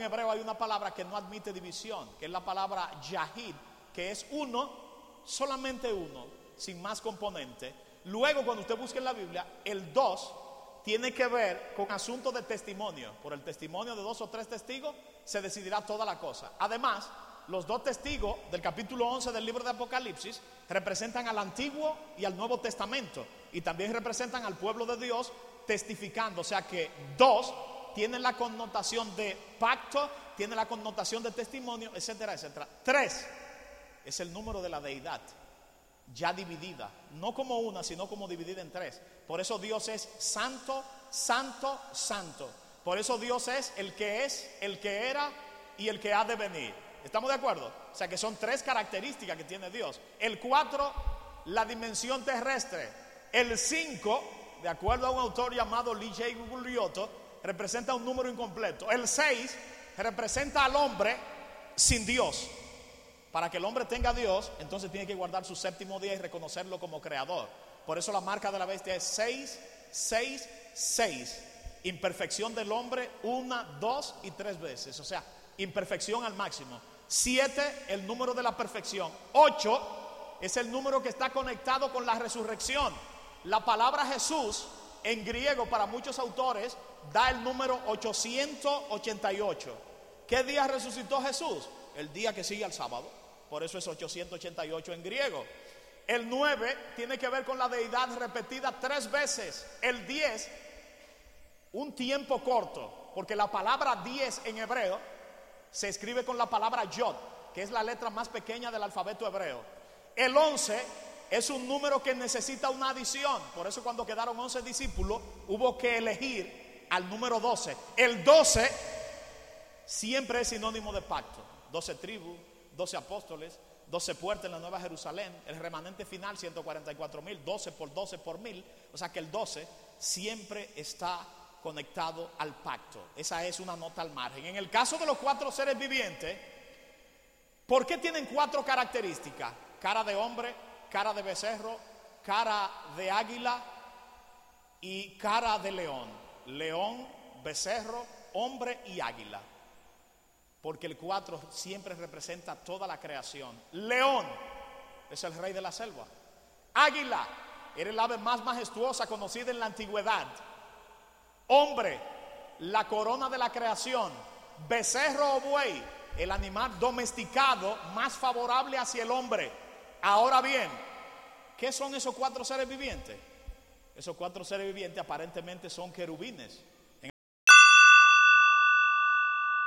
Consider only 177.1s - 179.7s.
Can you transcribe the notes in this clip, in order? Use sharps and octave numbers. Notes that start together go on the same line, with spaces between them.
D6 F#6 E7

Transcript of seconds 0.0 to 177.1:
hebreo hay una palabra que no admite división, que es la palabra yahid, que es uno, solamente uno, sin más componente. Luego, cuando usted busque en la Biblia, el dos tiene que ver con asuntos de testimonio. Por el testimonio de dos o tres testigos se decidirá toda la cosa. Además, los dos testigos del capítulo 11 del libro de Apocalipsis representan al Antiguo y al Nuevo Testamento y también representan al pueblo de Dios testificando. O sea que dos tienen la connotación de pacto, tienen la connotación de testimonio, etcétera, etcétera. Tres es el número de la deidad ya dividida, no como una, sino como dividida en tres. Por eso Dios es santo, santo, santo. Por eso Dios es el que es, el que era y el que ha de venir. ¿Estamos de acuerdo? O sea que son tres características que tiene Dios. El cuatro, la dimensión terrestre. El cinco, de acuerdo a un autor llamado Lee J. Gugliotto, representa un número incompleto. El seis representa al hombre sin Dios. Para que el hombre tenga a Dios, entonces tiene que guardar su séptimo día y reconocerlo como creador. Por eso la marca de la bestia es 6, 6, 6. Imperfección del hombre una, dos y tres veces. O sea, imperfección al máximo. Siete, el número de la perfección. Ocho es el número que está conectado con la resurrección. La palabra Jesús en griego para muchos autores da el número 888. ¿Qué día resucitó Jesús? El día que sigue al sábado. Por eso es 888 en griego. El 9 tiene que ver con la deidad repetida tres veces. El 10, un tiempo corto, porque la palabra 10 en hebreo se escribe con la palabra yod, que es la letra más pequeña del alfabeto hebreo. El 11 es un número que necesita una adición. Por eso cuando quedaron 11 discípulos hubo que elegir al número 12. El 12 siempre es sinónimo de pacto. 12 tribus, 12 apóstoles, 12 puertas en la Nueva Jerusalén, el remanente final 144 mil, 12 por 12 por mil, o sea que el 12 siempre está conectado al pacto. Esa es una nota al margen. En el caso de los cuatro seres vivientes, ¿por qué tienen cuatro características? Cara de hombre, cara de becerro, cara de águila y cara de león. León, becerro, hombre y águila porque el 4 siempre representa toda la creación. León es el rey de la selva. Águila era el ave más majestuosa conocida en la antigüedad. Hombre, la corona de la creación. Becerro o buey, el animal domesticado más favorable hacia el hombre. Ahora bien, ¿qué son esos cuatro seres vivientes? Esos cuatro seres vivientes aparentemente son querubines. En